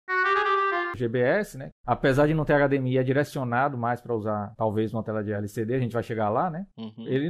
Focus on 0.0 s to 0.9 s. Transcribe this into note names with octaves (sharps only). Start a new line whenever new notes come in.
F#4
G4
G#4
G4
G4
F4